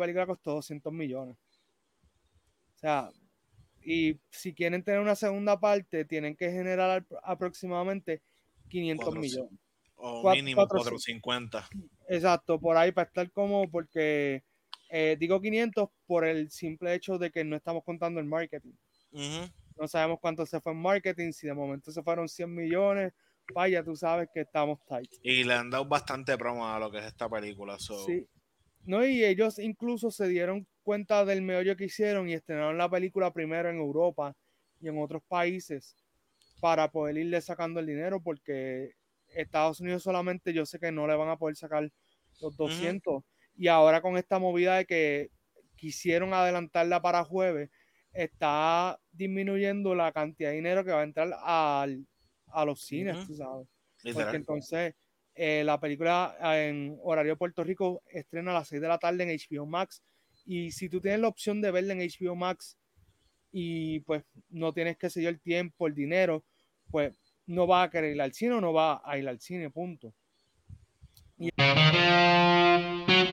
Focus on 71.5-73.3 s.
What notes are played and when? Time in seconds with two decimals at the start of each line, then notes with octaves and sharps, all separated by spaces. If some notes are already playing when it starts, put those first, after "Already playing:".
71.60 C#3
71.77 D#3
71.93 F3
73.09 F#3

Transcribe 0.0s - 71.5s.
película costó 200 millones. O sea, y si quieren tener una segunda parte, tienen que generar ap- aproximadamente 500 Cuatro- millones. O mínimo cuatro- 450. Exacto, por ahí para estar como, porque eh, digo 500 por el simple hecho de que no estamos contando el marketing. Ujú. No sabemos cuánto se fue en marketing, si de momento se fueron 100 millones, vaya, tú sabes que estamos tight. Y le han dado bastante promo a lo que es esta película. so- Sí. No, y ellos incluso se dieron cuenta del meollo que hicieron y estrenaron la película primero en Europa y en otros países para poder irle sacando el dinero porque Estados Unidos solamente yo sé que no le van a poder sacar los 200 y ahora con esta movida de que quisieron adelantarla para jueves está disminuyendo la cantidad de dinero que va a entrar al- a los cines, tú sabes. Porque entonces eh, la película eh, en horario Puerto Rico estrena a las 6 de la tarde en HBO Max. Y si tú tienes la opción de verla en HBO Max y pues no tienes que seguir el tiempo, el dinero, pues no vas a querer ir al cine o no vas a ir al cine, punto. Y